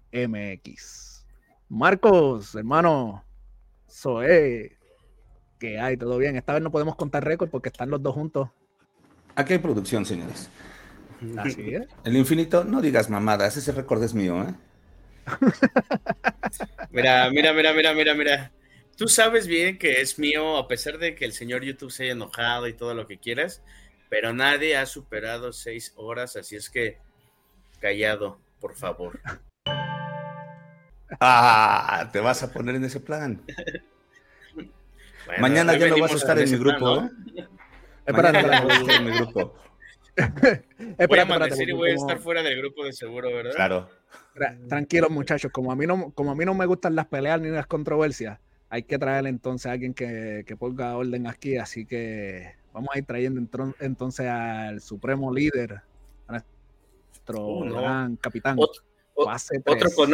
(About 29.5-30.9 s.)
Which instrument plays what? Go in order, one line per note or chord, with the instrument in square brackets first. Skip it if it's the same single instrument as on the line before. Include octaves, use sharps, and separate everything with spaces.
[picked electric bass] C#3 E3 G#3 [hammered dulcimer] C5 [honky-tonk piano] D5 A5 G6 [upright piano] F#7